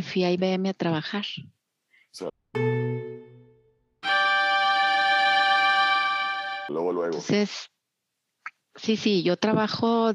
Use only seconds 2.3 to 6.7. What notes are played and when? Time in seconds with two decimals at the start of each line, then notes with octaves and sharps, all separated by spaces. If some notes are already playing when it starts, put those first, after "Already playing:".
2.55 B2 A4
4.03 D5 G5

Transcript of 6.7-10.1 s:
luego, luego. Entonces, sí, sí, yo trabajo,